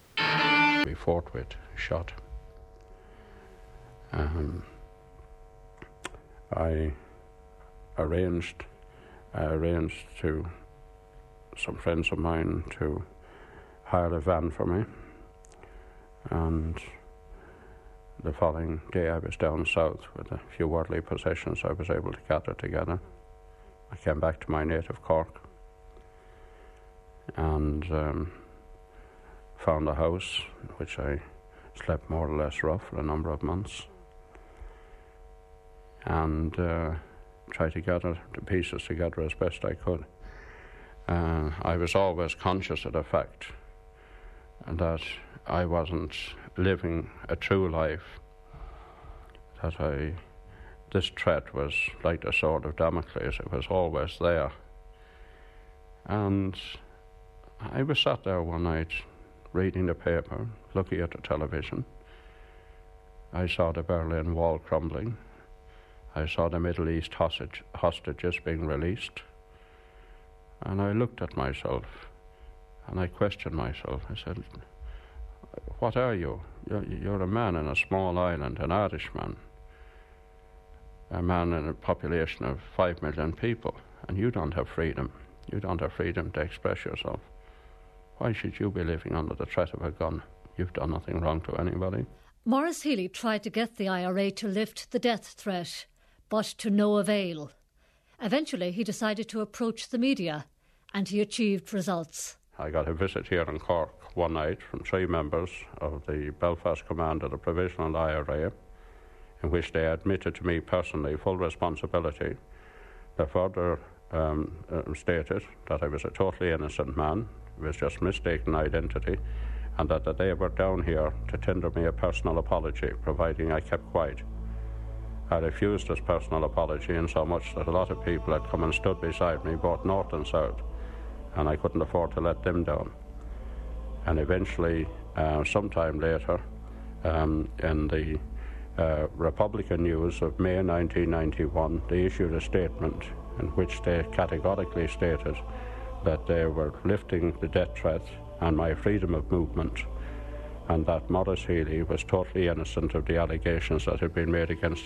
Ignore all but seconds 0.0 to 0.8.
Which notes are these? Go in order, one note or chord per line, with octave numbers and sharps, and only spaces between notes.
D#3 A4
D4